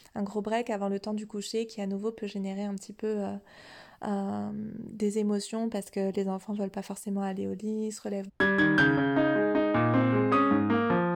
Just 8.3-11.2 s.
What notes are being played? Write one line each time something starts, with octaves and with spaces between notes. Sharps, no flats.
G3 G#6
D#3 G#6
C#3 G6
C#3
D#4
G#3
D#4
A#2
C4
G#3
C#4 D#6
G#2
A#3
F3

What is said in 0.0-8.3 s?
Un gros break avant le temps du coucher qui à nouveau peut générer un petit peu euh, euh, des émotions parce que les enfants ne veulent pas forcément aller au lit, se relèvent